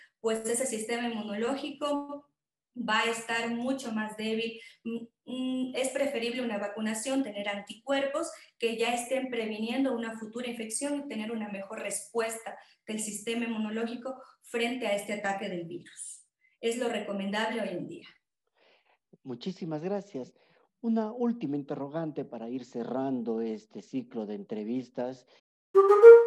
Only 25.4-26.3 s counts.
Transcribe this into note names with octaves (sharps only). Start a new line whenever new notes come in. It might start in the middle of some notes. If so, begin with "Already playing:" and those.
G4
G#4
A#4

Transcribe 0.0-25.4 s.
pues ese sistema inmunológico va a estar mucho más débil. Mm, mm, es preferible una vacunación, tener anticuerpos que ya estén previniendo una futura infección y tener una mejor respuesta del sistema inmunológico frente a este ataque del virus. es lo recomendable hoy en día. Muchísimas gracias. Una última interrogante para ir cerrando este ciclo de entrevistas,